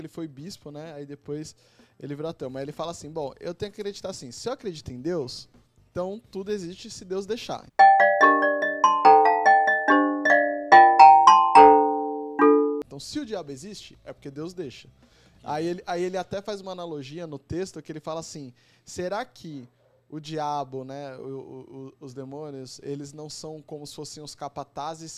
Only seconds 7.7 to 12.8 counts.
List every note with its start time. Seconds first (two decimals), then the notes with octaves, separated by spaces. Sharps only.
7.79 D#5 G5
8.00 D5 F5
8.21 D4 G4 A#4 D#5
8.42 D5
8.62 D#5
8.84 A5 C6
9.05 D#4 A4 C5 G5 A#5
9.25 F5 A5
9.46 D#5 G5
9.67 D#5
9.88 D4 G4 C5 D#5
10.25 D#5
10.30 D5 F5
10.72 F4 A#4 D#5 G5
10.99 G5 A#5
11.27 A5 C6
11.55 D4 A4 C5 G5 A#5
12.39 D4 F4 A4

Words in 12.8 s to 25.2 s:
Então se o diabo existe, é porque Deus deixa. Aí ele, aí ele até faz uma analogia no texto que ele fala assim, será que o diabo, né, o- o- os demônios, eles não são como se fossem os capatazes